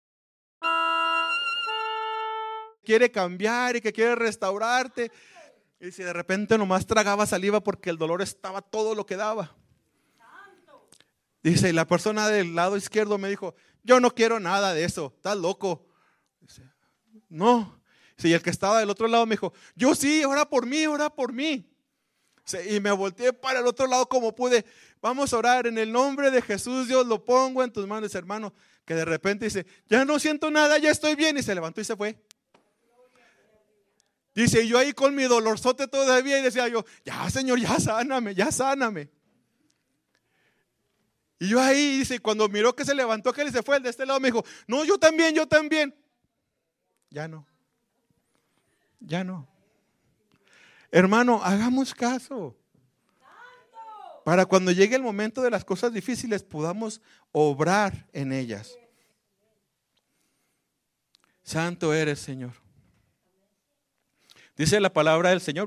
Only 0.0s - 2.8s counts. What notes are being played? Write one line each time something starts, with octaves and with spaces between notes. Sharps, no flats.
E4 F6
A4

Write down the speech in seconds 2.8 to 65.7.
quiere cambiar y que quiere restaurarte. Y si de repente nomás tragaba saliva porque el dolor estaba todo lo que daba. Dice, y la persona del lado izquierdo me dijo, yo no quiero nada de eso, estás loco. Dice, no. y el que estaba del otro lado me dijo, yo sí, ora por mí, ora por mí. Y me volteé para el otro lado como pude. Vamos a orar en el nombre de Jesús, Dios, lo pongo en tus manos, hermano. Que de repente dice, ya no siento nada, ya estoy bien. Y se levantó y se fue. Dice, yo ahí con mi dolorzote todavía y decía yo, ya Señor, ya sáname, ya sáname. Y yo ahí, dice, cuando miró que se levantó, que él se fue, el de este lado me dijo, no, yo también, yo también. Ya no. Ya no. Hermano, hagamos caso. Para cuando llegue el momento de las cosas difíciles podamos obrar en ellas. Santo eres, Señor. Dice la palabra del Señor.